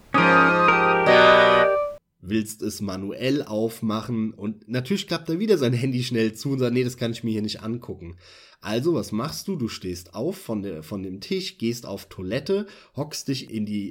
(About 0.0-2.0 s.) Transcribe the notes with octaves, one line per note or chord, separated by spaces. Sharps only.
G#2 F3 C#4 A#4 D#6
G4 A#4
B2 F#3 B3 D5 D#5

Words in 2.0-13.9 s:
willst es manuell aufmachen und natürlich klappt er wieder sein Handy schnell zu und sagt, nee, das kann ich mir hier nicht angucken. Also, was machst du? Du stehst auf von, der, von dem Tisch, gehst auf Toilette, hockst dich in die